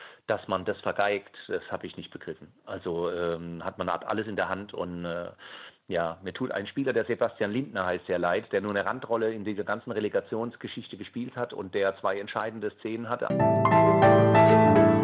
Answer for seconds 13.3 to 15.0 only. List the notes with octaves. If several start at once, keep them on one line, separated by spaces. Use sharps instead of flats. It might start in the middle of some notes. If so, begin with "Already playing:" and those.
Already playing: C3 E3 G3 D5
A2 E5 A5
A2
C6
E3 E5 A5
G3
A2 D5 G5
A2
E3 E5 A5
A3
G2
E4 A4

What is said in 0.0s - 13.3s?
dass man das vergeigt, das habe ich nicht begriffen. Also ähm, hat man hat alles in der Hand und äh, ja, mir tut ein Spieler, der Sebastian Lindner heißt, sehr leid, der nur eine Randrolle in dieser ganzen Relegationsgeschichte gespielt hat und der zwei entscheidende Szenen hatte.